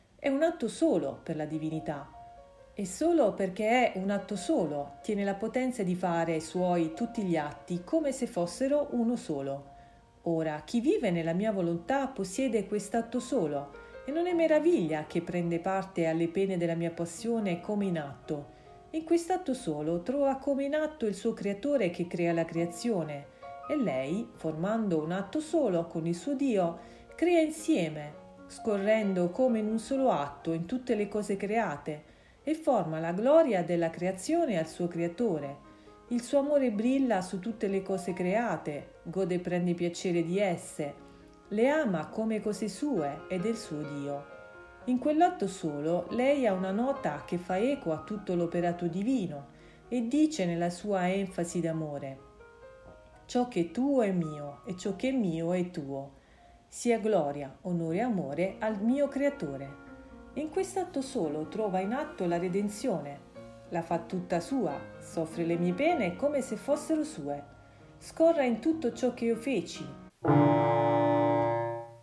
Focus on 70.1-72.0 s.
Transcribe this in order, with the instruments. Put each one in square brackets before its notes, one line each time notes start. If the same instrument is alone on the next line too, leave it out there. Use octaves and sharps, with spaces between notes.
[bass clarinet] A#2 [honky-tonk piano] D3 E3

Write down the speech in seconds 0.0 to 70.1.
è un atto solo per la divinità e solo perché è un atto solo tiene la potenza di fare suoi tutti gli atti come se fossero uno solo. Ora, chi vive nella mia volontà possiede quest'atto solo e non è meraviglia che prende parte alle pene della mia passione come in atto. In quest'atto solo trova come in atto il suo creatore che crea la creazione e lei, formando un atto solo con il suo Dio, crea insieme, scorrendo come in un solo atto in tutte le cose create e forma la gloria della creazione al suo creatore. Il suo amore brilla su tutte le cose create, gode e prende piacere di esse, le ama come cose sue e del suo Dio. In quell'atto solo lei ha una nota che fa eco a tutto l'operato divino e dice nella sua enfasi d'amore Ciò che è tuo è mio e ciò che è mio è tuo. Sia gloria, onore e amore al mio creatore. In quest'atto solo trova in atto la redenzione. La fa tutta sua, soffre le mie pene come se fossero sue. Scorra in tutto ciò che io feci,